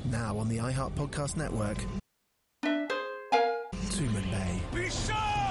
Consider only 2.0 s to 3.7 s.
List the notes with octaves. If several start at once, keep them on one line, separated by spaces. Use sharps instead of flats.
D4 E5
G#4 C5
A#4 F5 G#5